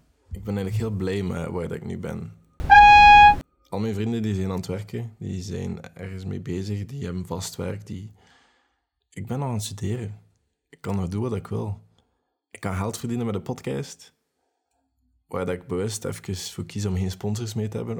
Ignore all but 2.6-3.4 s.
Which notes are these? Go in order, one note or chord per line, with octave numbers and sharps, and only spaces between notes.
G#5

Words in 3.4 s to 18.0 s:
Al mijn vrienden die zijn aan het werken, die zijn ergens mee bezig, die hebben vast werk, die ik ben nog aan het studeren. Ik kan nog doen wat ik wil. Ik kan geld verdienen met een podcast. Waar ik bewust even voor kies om geen sponsors mee te hebben.